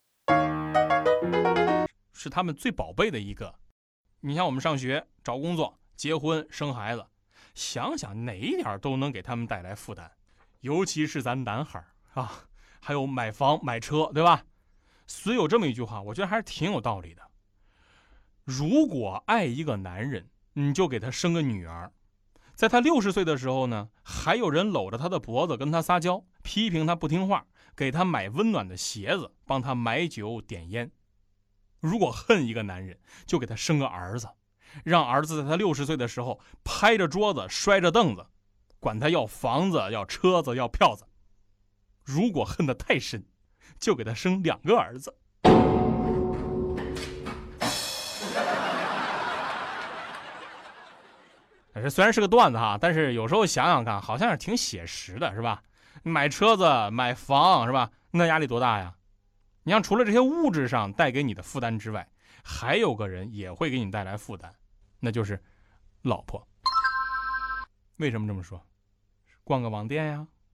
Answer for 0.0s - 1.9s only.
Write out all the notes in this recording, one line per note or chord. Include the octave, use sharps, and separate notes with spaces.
D#2 D#3 C#5 F5
D#5 F#5
C#5 F5
B4 D#5
F2 F3
G#4 B4
F#4 A#4
F4 G#4
D#4 F#4